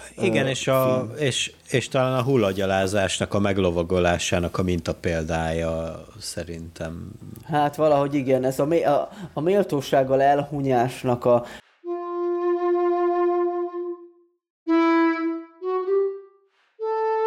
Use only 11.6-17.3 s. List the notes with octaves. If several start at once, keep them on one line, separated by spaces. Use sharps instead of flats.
F4
E4
F#4
F#4
G4
A4